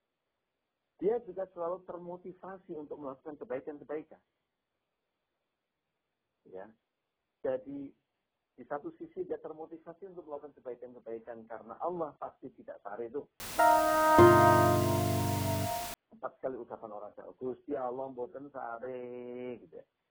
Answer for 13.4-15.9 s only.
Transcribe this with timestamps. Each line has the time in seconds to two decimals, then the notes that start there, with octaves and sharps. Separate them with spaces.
13.59 D#4 E5 F5 A#5
14.18 G2 B2 D3 F4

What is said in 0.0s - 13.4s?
dia juga selalu termotivasi untuk melakukan kebaikan-kebaikan. Ya. Jadi di satu sisi dia termotivasi untuk melakukan kebaikan-kebaikan karena Allah pasti tidak sare itu